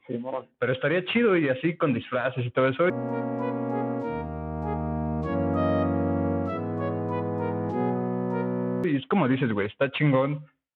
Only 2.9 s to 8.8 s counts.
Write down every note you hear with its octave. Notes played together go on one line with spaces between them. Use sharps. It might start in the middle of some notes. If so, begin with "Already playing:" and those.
Already playing: B2 A#3 C#4
A#4
B4
G#4
D#2 D#3 A#3 A#4
G#4
F#2 E3 A#3 C#4 C#5
D#5
G#2 E3 G#3 B3 E5
C#5
B4
A#4
B2 F#3 B3 G#4
A#4